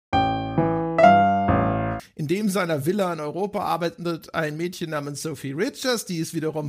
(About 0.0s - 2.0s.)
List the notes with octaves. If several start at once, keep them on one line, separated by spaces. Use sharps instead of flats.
A1 G5
E3
E5
G2 F5
A1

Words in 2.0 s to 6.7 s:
In dem seiner Villa in Europa arbeitet ein Mädchen namens Sophie Richards, die ist wiederum